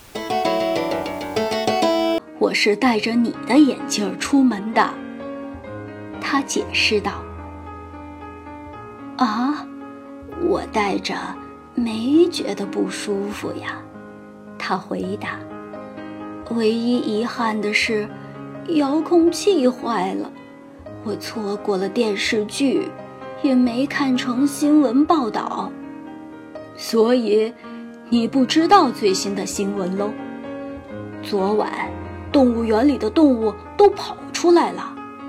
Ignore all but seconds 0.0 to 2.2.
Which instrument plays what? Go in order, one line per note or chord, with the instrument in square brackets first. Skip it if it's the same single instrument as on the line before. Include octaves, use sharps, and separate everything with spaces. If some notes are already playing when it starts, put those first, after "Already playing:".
[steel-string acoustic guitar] A3 E4
A3 F#4
F#3 E4
F#3
E3 D4
F#2
F#2
F#2
A3 A4
A3 F#4
A3 F#4
A3 E4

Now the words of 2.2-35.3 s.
我是戴着你的眼镜出门的。他解释道。啊，我戴着没觉得不舒服呀，他回答。唯一遗憾的是，遥控器坏了，我错过了电视剧，也没看成新闻报道，所以你不知道最新的新闻喽。昨晚，动物园里的动物都跑出来了，